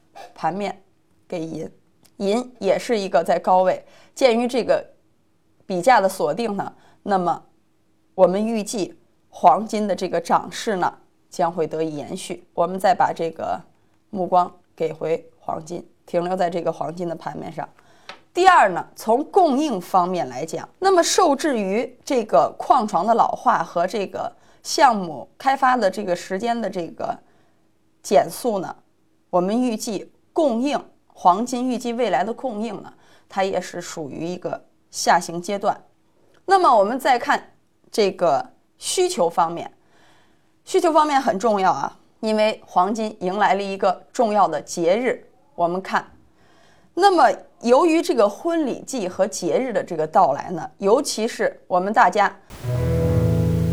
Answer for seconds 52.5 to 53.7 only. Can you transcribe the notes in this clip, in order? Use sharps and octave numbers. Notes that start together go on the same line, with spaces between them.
B2
E2
E3
G2
A2